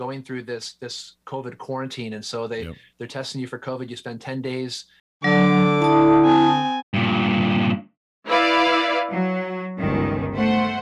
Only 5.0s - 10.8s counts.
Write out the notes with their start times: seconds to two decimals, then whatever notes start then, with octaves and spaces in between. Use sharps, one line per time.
5.24 D3 F#3 D6
5.82 E4 A5 D#6
6.22 C4 G#5
6.94 G2 A#2
8.27 E4 B4 D5 F5
9.10 F#3
9.79 G1 C#2 D#3
10.34 A3 C5 F#5